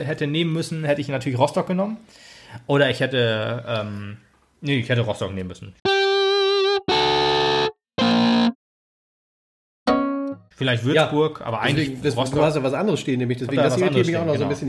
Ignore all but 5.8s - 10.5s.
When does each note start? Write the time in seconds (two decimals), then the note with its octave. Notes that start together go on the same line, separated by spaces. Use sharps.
5.86 G4
6.89 F#4 A4
7.99 A#3 C5
9.88 B3 C#4 D#5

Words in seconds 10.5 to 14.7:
Vielleicht Würzburg, aber eigentlich Deswegen, das, Rostock. du hast ja was anderes stehen, nämlich deswegen, da das irritiert mich auch noch stehen, so ein genau. bisschen.